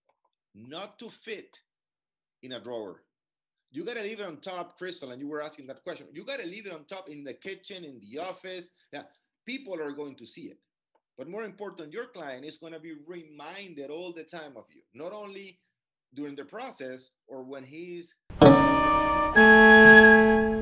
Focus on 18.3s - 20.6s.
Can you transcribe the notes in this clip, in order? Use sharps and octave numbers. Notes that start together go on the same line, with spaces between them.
D3 C#4 D#4 D5
A3 G#5 G#6